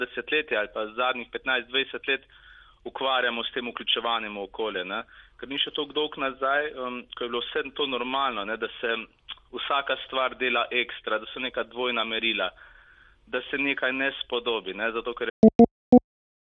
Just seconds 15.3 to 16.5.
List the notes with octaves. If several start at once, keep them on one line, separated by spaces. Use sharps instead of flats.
A3
A#3
B3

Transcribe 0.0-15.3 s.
desetletje ali pa zadnjih 15-20 let ukvarjamo s tem vključevanjem v okolje. Ne? Ker ni še toliko dolg nazaj, um, ko je bilo vse to normalno, ne? da se vsaka stvar dela ekstra, da so neka dvojna merila, da se nekaj ne spodobi, ne? zato ker